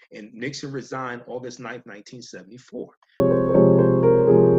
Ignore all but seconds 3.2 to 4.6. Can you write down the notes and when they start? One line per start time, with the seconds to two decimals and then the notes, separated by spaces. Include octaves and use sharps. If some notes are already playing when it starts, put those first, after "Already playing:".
Already playing: C3 F3 G#3 C5 C#5
3.31 C5
3.49 C5
3.54 C3 F3 G#3 C#5
3.78 C5
4.03 A#4
4.27 C3 F3 G#3 G#4